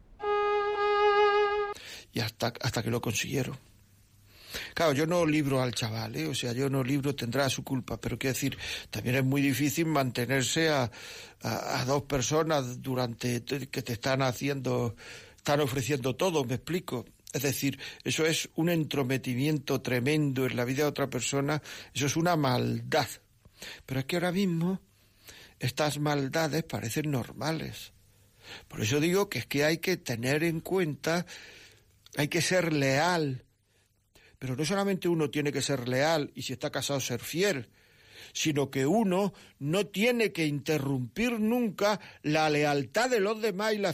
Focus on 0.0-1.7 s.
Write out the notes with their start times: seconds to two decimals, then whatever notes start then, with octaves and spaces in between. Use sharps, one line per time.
0.22 G#4
0.77 G#4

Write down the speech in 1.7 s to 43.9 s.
Y hasta, hasta que lo consiguieron. Claro, yo no libro al chaval, ¿eh? o sea, yo no libro, tendrá su culpa, pero quiero decir, también es muy difícil mantenerse a, a, dos personas durante que te están haciendo, están ofreciendo todo, me explico. Es decir, eso es un entrometimiento tremendo en la vida de otra persona, eso es una maldad. Pero es que ahora mismo estas maldades parecen normales. Por eso digo que es que hay que tener en cuenta, hay que ser leal. Pero no solamente uno tiene que ser leal y si está casado ser fiel, sino que uno no tiene que interrumpir nunca la lealtad de los demás y la